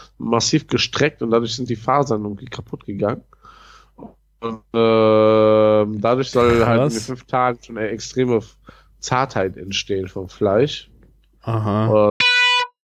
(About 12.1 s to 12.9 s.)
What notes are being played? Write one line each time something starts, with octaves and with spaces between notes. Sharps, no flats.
B4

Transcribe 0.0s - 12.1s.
massiv gestreckt und dadurch sind die Fasern irgendwie kaputt gegangen. Und äh, dadurch soll Krass. halt in den fünf Tagen schon eine extreme Zartheit entstehen vom Fleisch. Aha.